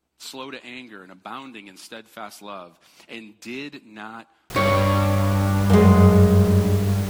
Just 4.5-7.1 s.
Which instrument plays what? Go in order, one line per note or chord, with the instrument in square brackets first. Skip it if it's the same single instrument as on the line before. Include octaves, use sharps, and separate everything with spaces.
[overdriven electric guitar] G2 [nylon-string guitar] C#5
[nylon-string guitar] F#2 G#3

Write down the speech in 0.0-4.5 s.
slow to anger and abounding in steadfast love, and did not